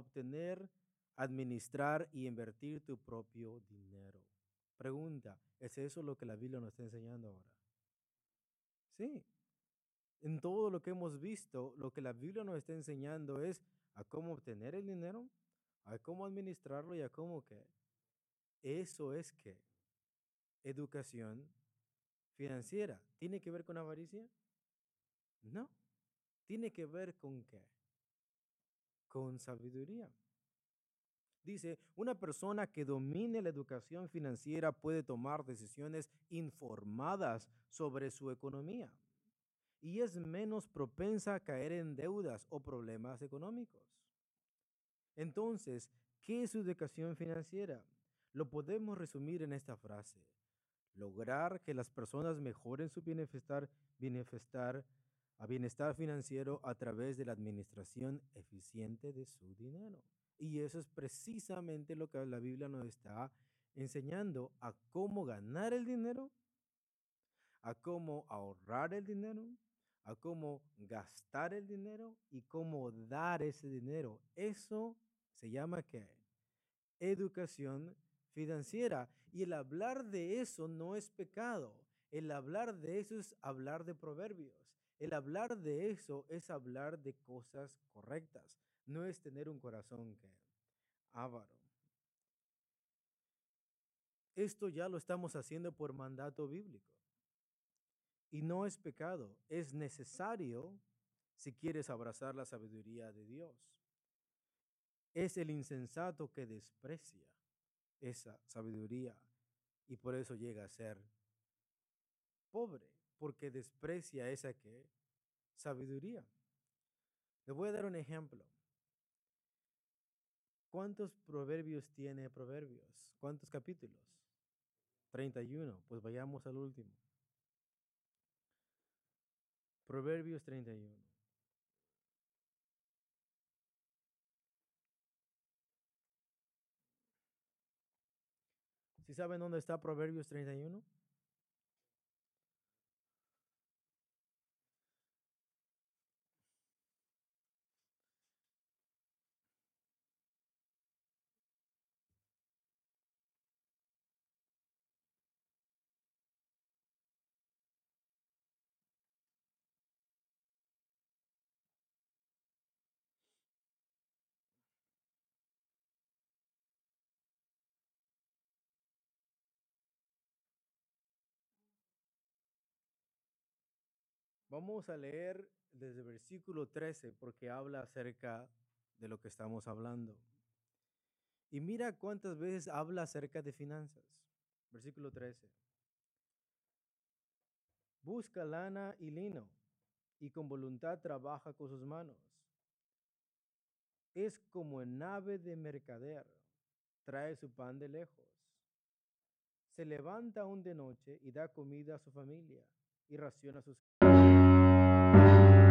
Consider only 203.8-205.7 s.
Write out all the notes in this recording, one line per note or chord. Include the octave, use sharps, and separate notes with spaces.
F#2
G2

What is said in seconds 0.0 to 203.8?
obtener, administrar y invertir tu propio dinero. Pregunta, ¿es eso lo que la Biblia nos está enseñando ahora? Sí. En todo lo que hemos visto, lo que la Biblia nos está enseñando es a cómo obtener el dinero, a cómo administrarlo y a cómo qué. Eso es que educación financiera. ¿Tiene que ver con avaricia? No. Tiene que ver con qué? con sabiduría. Dice, una persona que domine la educación financiera puede tomar decisiones informadas sobre su economía y es menos propensa a caer en deudas o problemas económicos. Entonces, ¿qué es educación financiera? Lo podemos resumir en esta frase. Lograr que las personas mejoren su bienestar, bienestar financiero a través de la administración eficiente de su dinero. Y eso es precisamente lo que la Biblia nos está enseñando a cómo ganar el dinero, a cómo ahorrar el dinero, a cómo gastar el dinero y cómo dar ese dinero. Eso se llama qué? Educación financiera. Y el hablar de eso no es pecado. El hablar de eso es hablar de proverbios. El hablar de eso es hablar de cosas correctas, no es tener un corazón que avaro. Esto ya lo estamos haciendo por mandato bíblico. Y no es pecado, es necesario si quieres abrazar la sabiduría de Dios. Es el insensato que desprecia esa sabiduría y por eso llega a ser pobre porque desprecia esa que sabiduría. Le voy a dar un ejemplo. ¿Cuántos proverbios tiene Proverbios? ¿Cuántos capítulos? 31. Pues vayamos al último. Proverbios 31. ¿Sí saben dónde está Proverbios 31? Vamos a leer desde versículo 13 porque habla acerca de lo que estamos hablando. Y mira cuántas veces habla acerca de finanzas. Versículo 13. Busca lana y lino y con voluntad trabaja con sus manos. Es como en nave de mercader, trae su pan de lejos. Se levanta aún de noche y da comida a su familia y raciona a sus